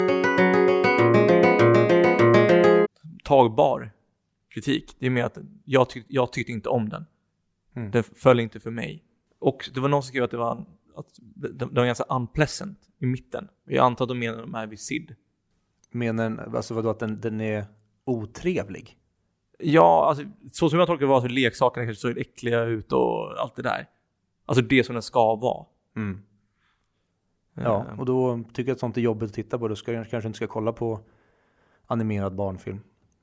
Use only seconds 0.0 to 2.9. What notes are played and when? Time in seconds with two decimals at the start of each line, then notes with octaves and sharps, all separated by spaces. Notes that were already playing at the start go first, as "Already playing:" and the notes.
Already playing: F#3 G#4
0.08 C#4
0.24 B4
0.38 F#3
0.53 G#4
0.68 C#4
0.84 B3
0.98 A#2
1.14 G#3
1.28 F3
1.43 B3
1.59 A#2
1.74 G#3
1.89 F3
2.04 B3
2.19 A#2
2.34 G#3
2.49 F3
2.64 G#4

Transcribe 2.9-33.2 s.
tagbar kritik. Det är mer att jag, tyck, jag tyckte inte om den. Mm. Den föll inte för mig. Och det var någon som skrev att det var, att den var ganska unpleasant i mitten. Jag antar att de menar de här vid Sid. Menar alltså vadå att den, den är otrevlig? Ja, alltså, så som jag tolkar det var så leksakerna kanske såg äckliga ut och allt det där. Alltså det som den ska vara. Mm. Ja, Eh, och då tycker jag att sånt är jobbigt att titta på. Då ska jag kanske inte ska kolla på animerad barnfilm.